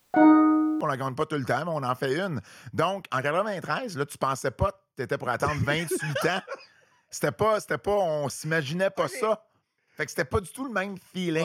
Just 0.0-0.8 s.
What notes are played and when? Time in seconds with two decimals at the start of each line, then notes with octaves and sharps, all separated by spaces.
0.14 D#4 F#5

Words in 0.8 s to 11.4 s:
On la gagne pas tout le temps, mais on en fait une. Donc, en 93, là, tu pensais pas que tu étais pour attendre 28 ans. C'était pas, c'était pas, on s'imaginait pas ça. Fait que c'était pas du tout le même feeling.